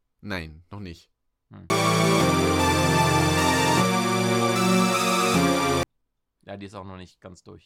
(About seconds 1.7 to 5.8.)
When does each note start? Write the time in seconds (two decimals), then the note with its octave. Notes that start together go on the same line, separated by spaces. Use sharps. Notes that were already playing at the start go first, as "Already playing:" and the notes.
Already playing: A2 E3 G3 C#6 D6
2.19 F2 C3 D#3 D6
2.59 A5
2.98 A5
3.37 A#5
3.77 A#2 F#3 D6
4.56 E6
4.94 D#6
5.33 F2 C#3 F3 D6